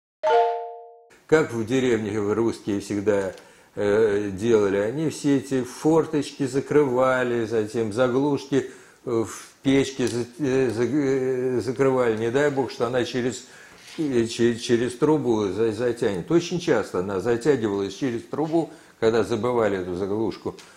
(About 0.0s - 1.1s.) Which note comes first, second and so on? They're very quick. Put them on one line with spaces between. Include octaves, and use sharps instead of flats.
D#5 A5 A#4 F5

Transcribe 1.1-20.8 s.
как в деревне русские всегда э, делали, они все эти форточки закрывали, затем заглушки в печке э, э, закрывали. Не дай бог, что она через, через, трубу затянет. Очень часто она затягивалась через трубу, когда забывали эту заглушку